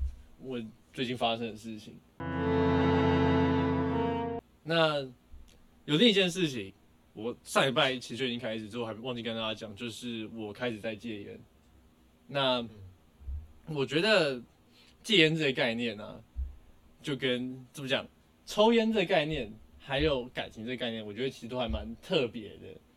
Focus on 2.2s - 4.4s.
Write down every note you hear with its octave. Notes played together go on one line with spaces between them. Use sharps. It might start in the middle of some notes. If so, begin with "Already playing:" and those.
Already playing: F2 C#3 E3
A3
A#3